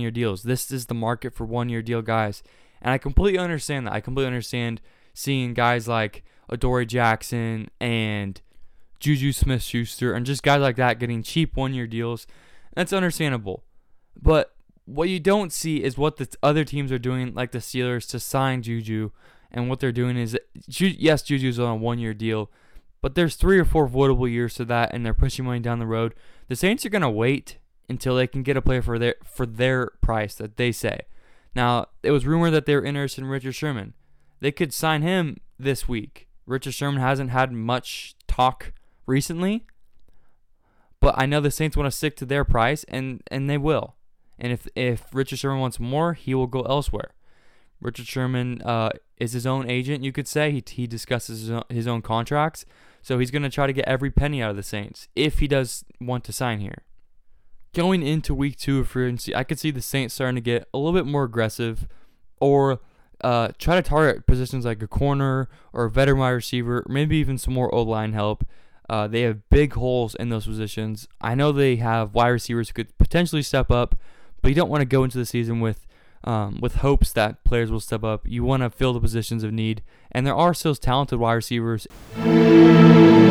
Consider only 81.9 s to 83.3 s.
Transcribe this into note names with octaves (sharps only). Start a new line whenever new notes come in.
A2 E3 A#3 E4 A4
A#2 G3 C#4 A4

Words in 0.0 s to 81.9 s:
year deals? This is the market for one year deal guys, And I completely understand that. I completely understand seeing guys like Adoree Jackson and Juju Smith Schuster and just guys like that getting cheap one year deals. That's understandable. But what you don't see is what the other teams are doing, like the Steelers, to sign Juju. And what they're doing is, yes, Juju's on a one year deal, but there's three or four avoidable years to that, and they're pushing money down the road. The Saints are going to wait until they can get a player for their for their price that they say. Now, it was rumored that they were interested in Richard Sherman. They could sign him this week. Richard Sherman hasn't had much talk recently, but I know the Saints want to stick to their price, and and they will. And if if Richard Sherman wants more, he will go elsewhere. Richard Sherman uh, is his own agent, you could say. He, he discusses his own, his own contracts, so he's going to try to get every penny out of the Saints if he does want to sign here. Going into week two of free agency, I could see the Saints starting to get a little bit more aggressive, or uh, try to target positions like a corner or a veteran wide receiver, maybe even some more O line help. Uh, they have big holes in those positions. I know they have wide receivers who could potentially step up, but you don't want to go into the season with um, with hopes that players will step up. You want to fill the positions of need, and there are still talented wide receivers